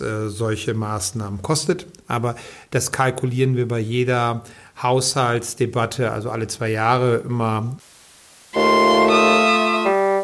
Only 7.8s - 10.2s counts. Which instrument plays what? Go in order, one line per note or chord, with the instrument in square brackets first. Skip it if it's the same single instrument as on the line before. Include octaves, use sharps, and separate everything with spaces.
[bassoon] D#2 [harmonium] A3 F4 [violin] C6
[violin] E5 D#6
[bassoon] G3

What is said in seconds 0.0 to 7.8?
äh, solche Maßnahmen kostet. Aber das kalkulieren wir bei jeder Haushaltsdebatte, also alle zwei Jahre immer